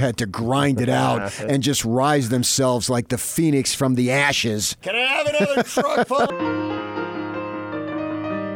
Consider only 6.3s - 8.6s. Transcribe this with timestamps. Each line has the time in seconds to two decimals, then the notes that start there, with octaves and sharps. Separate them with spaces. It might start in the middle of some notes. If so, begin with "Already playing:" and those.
Already playing: F3 C5
6.39 G#2
6.45 A#4
6.57 F3
6.70 G#4
6.78 G#2
6.96 F3 A#4
7.15 G#2
7.34 F3 C5
7.53 G#2
7.72 D#3 D5
7.88 G#2 D5
7.98 D#5
8.10 G#2
8.24 D#5
8.30 G3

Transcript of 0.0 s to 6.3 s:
had to grind it out and just rise themselves like the phoenix from the ashes. Can I have another truck full